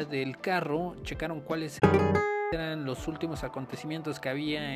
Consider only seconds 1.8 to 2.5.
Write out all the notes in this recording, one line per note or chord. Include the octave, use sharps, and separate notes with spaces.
F#2 D#3 G3 G#4
G4
G#4
G#4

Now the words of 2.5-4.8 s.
eran los últimos acontecimientos que había